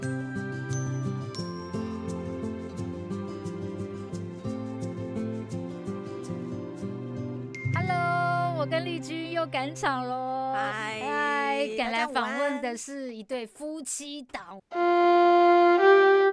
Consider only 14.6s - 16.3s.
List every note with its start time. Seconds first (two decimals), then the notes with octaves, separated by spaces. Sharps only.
14.75 F4
15.81 G4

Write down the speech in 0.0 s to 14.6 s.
场喽。嗨嗨，赶来访问的是一对夫妻档。